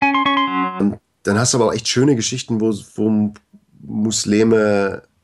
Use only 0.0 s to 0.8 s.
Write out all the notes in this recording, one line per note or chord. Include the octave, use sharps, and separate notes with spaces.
C#4 G#5
C6
C#4 C#6
C6
F#3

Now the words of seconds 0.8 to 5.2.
Ähm, dann hast du aber auch echt schöne Geschichten, wo, wo Muslime